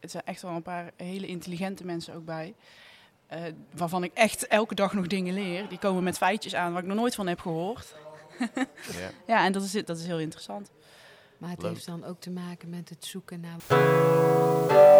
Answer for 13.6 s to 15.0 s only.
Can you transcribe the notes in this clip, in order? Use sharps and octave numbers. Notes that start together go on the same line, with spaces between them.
C#3 E3 B3
D3 G3 B3 D4